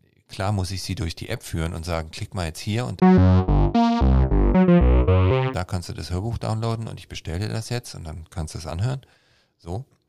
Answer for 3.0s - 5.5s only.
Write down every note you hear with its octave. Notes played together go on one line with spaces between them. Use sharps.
F#3
F#2
G1
A#3
C2
G1
F#3
F3
B1
F#2
C3